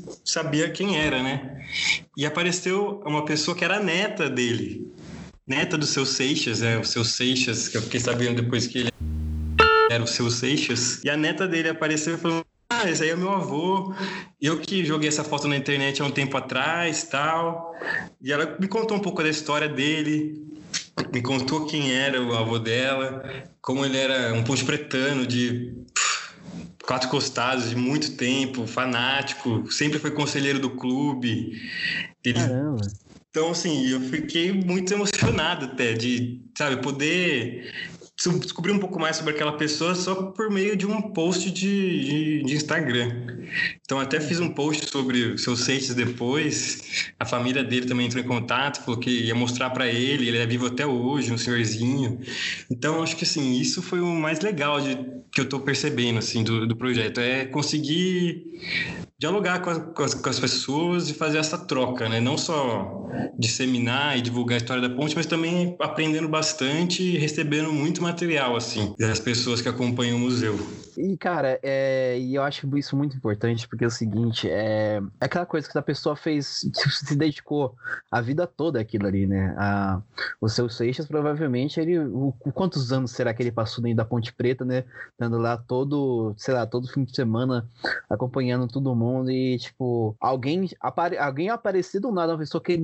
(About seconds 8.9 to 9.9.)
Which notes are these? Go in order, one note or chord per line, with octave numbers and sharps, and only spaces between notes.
D#2
A4 F6